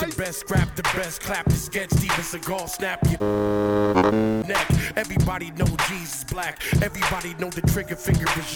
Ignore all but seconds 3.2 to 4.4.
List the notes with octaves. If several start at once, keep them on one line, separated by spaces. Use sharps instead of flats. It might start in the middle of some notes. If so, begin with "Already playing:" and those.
Already playing: G#2
F#2
G#2
A2